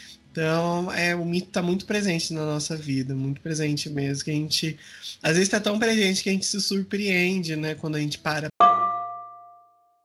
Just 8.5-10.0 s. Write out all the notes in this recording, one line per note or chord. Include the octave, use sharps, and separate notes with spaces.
F5 D6